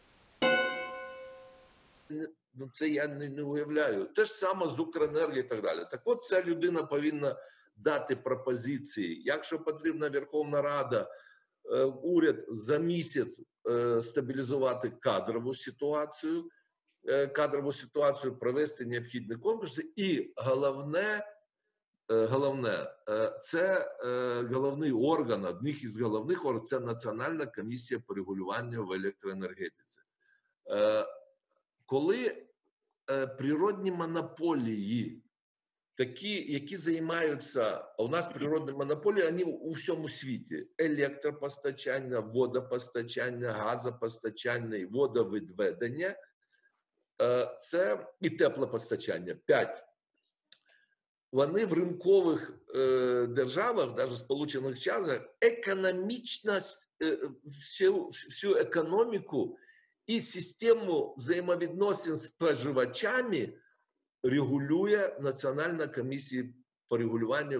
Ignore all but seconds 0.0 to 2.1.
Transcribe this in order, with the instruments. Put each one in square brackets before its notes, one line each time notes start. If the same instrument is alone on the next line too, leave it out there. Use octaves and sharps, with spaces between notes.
[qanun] C5 F#5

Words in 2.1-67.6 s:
не ну це я не, не уявляю. Те ж саме з Укренергії і так далі. Так, от ця людина повинна дати пропозиції. Якщо потрібна Верховна Рада, е, уряд за місяць е, стабілізувати кадрову ситуацію, е, кадрову ситуацію, провести необхідні конкурси, і головне, головне, це головний орган, одних із головних органів це Національна комісія по регулюванню в електроенергетиці. Коли природні монополії такі, які займаються, а у нас природні монополії, вони у всьому світі: електропостачання, водопостачання, газопостачання і водовідведення, е, це і теплопостачання. П'ять. Вони в ринкових е, державах, навіть Сполучених Штатах, економічно е, всю, всю економіку і систему взаємовідносин з споживачами регулює Національна комісія по регулюванню